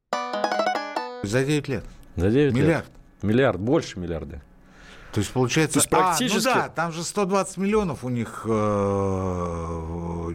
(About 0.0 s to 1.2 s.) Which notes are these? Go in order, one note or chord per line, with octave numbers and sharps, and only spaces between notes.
B3 D5
G#3
G#5
F#5
G#3 E5
F#5
D4 G#5
B3 A5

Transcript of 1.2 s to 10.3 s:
есть за 9 лет? За 9 Миллиард? Лет. Миллиард, больше миллиарда. То есть получается... То есть практически... А, ну да, там же 120 миллионов у них э,